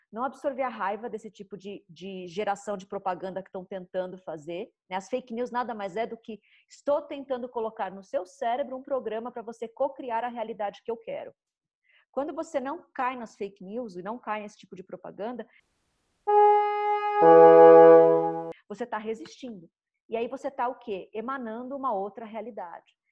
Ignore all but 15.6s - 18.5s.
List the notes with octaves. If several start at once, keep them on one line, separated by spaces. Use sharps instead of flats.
G#4
E3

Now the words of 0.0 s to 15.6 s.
não absorver a raiva desse tipo de, de geração de propaganda que estão tentando fazer. Né? As fake news nada mais é do que estou tentando colocar no seu cérebro um programa para você co-criar a realidade que eu quero. Quando você não cai nas fake news e não cai nesse tipo de propaganda,